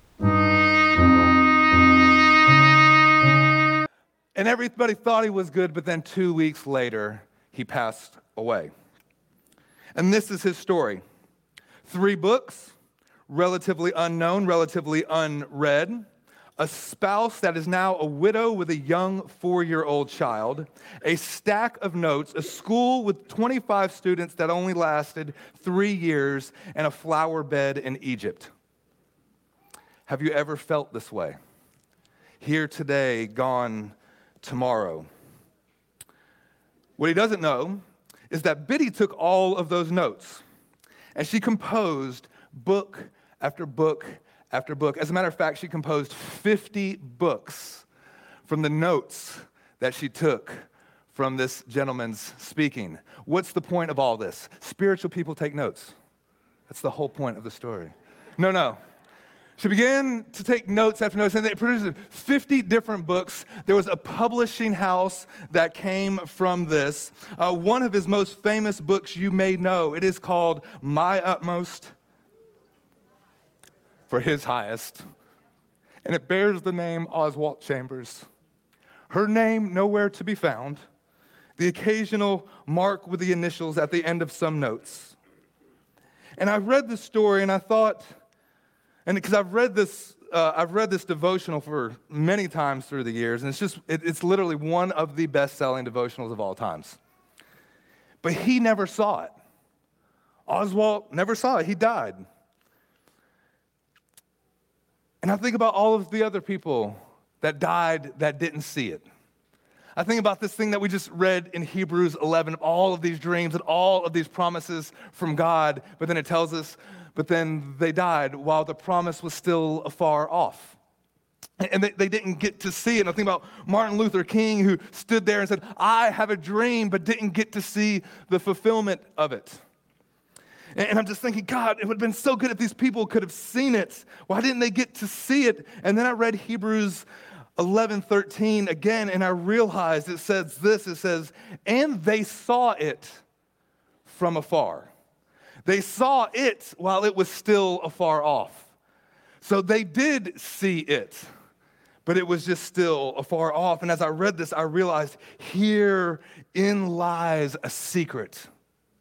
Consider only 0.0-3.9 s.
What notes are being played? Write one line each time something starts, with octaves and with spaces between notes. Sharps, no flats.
G2 D#4
F2 D#4
F2
C#3
C#3